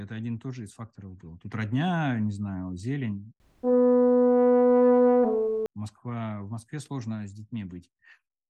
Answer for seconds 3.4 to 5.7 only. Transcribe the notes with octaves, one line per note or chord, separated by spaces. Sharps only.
B3
A3